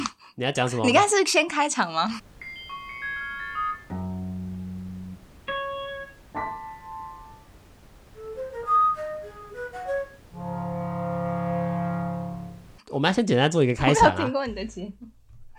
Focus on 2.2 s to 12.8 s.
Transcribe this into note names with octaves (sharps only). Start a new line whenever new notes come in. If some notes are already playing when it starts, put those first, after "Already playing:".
C7
G7
C#6
C#7
G#6
F6
A6
D#6
F#2
C#5
A5 C6 D6 B6
A4
C5
A#4
D#6
D#5
G#4
B4
F#5
C#5
G#2 C#3 F3